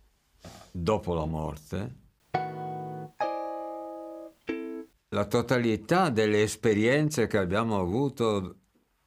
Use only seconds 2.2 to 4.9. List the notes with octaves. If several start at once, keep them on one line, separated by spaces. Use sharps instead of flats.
A2 D#3 B3 E4 F#4 F#5
E4 C5 D5 D#5 G#5
C4 E4 A4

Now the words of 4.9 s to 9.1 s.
La totalità delle esperienze che abbiamo avuto